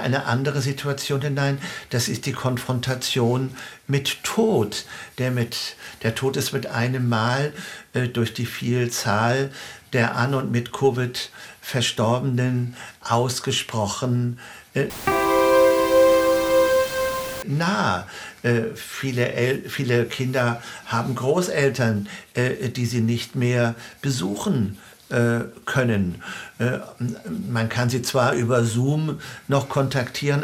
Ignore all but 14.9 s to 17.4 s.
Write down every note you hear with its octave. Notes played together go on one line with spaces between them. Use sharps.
E4 G4 C5